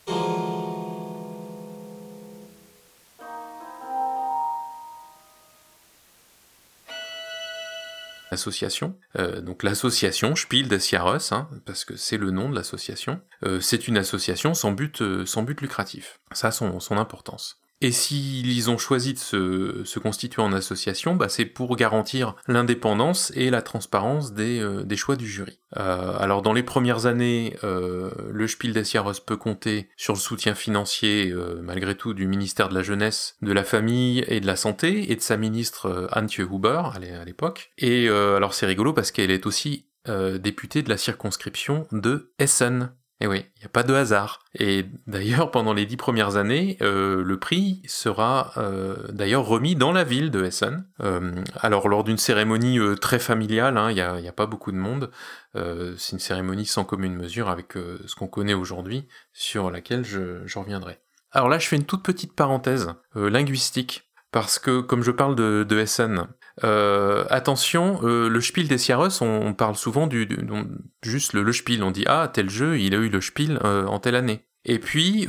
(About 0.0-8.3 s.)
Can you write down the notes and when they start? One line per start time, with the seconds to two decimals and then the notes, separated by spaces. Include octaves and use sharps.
0.07 D3 E3 F3 G#3 F#4 A#4
3.19 A#3 D#4 C#6
3.60 E4 C5 G#5
3.81 C4 A#4 G5
4.16 D#5 A#5 B5
6.87 E5 F#6